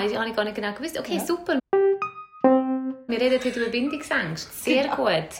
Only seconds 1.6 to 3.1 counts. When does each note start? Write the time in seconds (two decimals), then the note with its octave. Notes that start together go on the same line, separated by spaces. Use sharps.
1.73 G4
2.02 D#6
2.44 C4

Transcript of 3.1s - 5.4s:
Wir reden heute über Bindungsängste. Sehr gut.